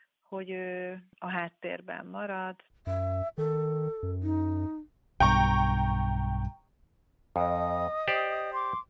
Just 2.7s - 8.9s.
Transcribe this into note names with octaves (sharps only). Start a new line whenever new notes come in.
F#2 E5
D#3 A4
F#2
D#4
B1 G2 G5 A#5 C#6
F2 D#5 D#6
G4 C5 D5
C6 D6